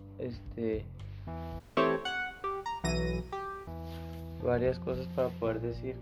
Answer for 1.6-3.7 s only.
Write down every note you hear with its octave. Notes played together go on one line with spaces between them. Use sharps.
E3 A3 C4 E4 G4 C#5
F#5
G4
A#5
B1 E3 F#3 A#6 D#7
G4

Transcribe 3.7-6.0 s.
varias cosas para poder decir